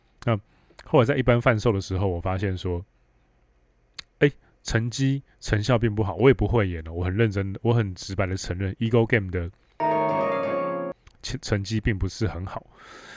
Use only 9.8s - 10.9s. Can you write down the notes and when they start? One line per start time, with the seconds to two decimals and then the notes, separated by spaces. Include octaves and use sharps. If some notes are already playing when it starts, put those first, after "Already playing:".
Already playing: D#3 A3 D#4 A#4
9.91 C#5
10.08 C#3 F3 A#3 C#5
10.21 D#5
10.32 F5
10.43 C#3 F3 C4 C#5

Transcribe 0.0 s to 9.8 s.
那后来在一般贩售的时候，我发现说，哎，成绩成效并不好，我也不会演了。我很认真，我很直白的承认，Ego Game 的